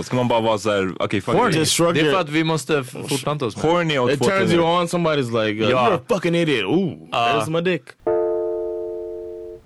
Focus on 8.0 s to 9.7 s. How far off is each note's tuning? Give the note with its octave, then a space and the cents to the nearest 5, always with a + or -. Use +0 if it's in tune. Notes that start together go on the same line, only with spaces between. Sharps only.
F4 +0 A4 +15 D#5 +0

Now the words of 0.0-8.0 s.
Ska man bara vara såhär, okej fuck Horny. it. Det är för att vi måste f- fortplanta oss. Horny och It turns you on. Somebody's like, uh, Ja. you're a fucking idiot. Ooh, there's my dick.